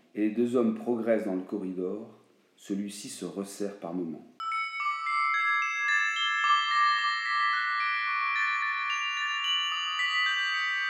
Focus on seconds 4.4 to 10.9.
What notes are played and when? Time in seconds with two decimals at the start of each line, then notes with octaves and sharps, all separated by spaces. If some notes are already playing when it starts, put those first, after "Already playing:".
Already playing: E6
4.52 C#7
4.80 D6
5.06 C7
5.34 G#6
5.62 E7
5.88 A6
6.16 G7
6.44 D6
6.71 A#6
6.98 D6
7.26 B6
7.53 F#6
7.80 D7
8.07 C#6
8.36 A6
8.62 A6
8.90 F7
9.17 A6
9.44 F#7
9.72 D#6
9.99 B6
10.26 G6
10.54 C#7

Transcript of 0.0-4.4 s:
et les deux hommes progressent dans le corridor, Celui-ci se resserre par moments.